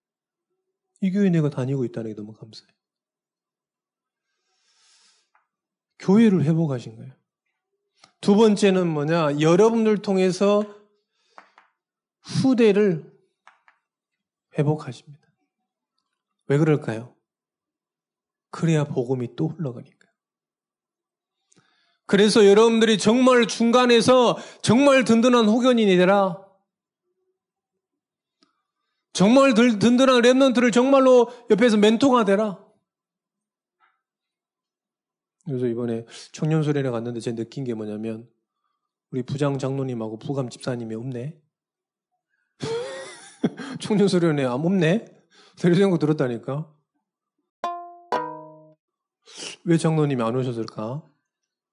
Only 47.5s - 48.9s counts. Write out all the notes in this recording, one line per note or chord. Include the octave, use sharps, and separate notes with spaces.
F4
D#3 D#4 B4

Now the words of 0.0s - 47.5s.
이 교회 내가 다니고 있다는 게 너무 감사해요. 교회를 회복하신 거예요. 두 번째는 뭐냐? 여러분들 통해서 후대를 회복하십니다. 왜 그럴까요? 그래야 복음이 또 흘러가니까. 그래서 여러분들이 정말 중간에서 정말 든든한 후견인이 되라. 정말 든든한 랩런트를 정말로 옆에서 멘토가 되라. 그래서 이번에 청년소련에 갔는데 제가 느낀 게 뭐냐면 우리 부장 장로님하고 부감 집사님이 없네. 청년소련에 안 없네. 이런 생각 들었다니까.